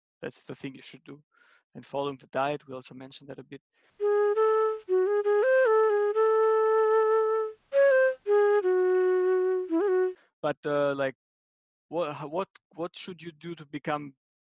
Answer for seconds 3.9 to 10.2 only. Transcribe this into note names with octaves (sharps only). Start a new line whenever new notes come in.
G#4
A4
F#4
G#4
G#4
C5
A4
G#4
A4
C#5
C5
G#4
F#4
E4
G#4
F#4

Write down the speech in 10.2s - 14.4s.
but uh, like what what what should you do to become